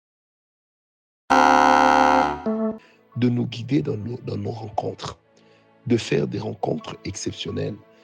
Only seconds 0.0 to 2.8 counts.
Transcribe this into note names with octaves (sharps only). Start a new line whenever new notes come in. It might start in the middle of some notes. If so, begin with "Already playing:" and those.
D2 C4
A3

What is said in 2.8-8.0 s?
de nous guider dans nos rencontres, de faire des rencontres exceptionnelles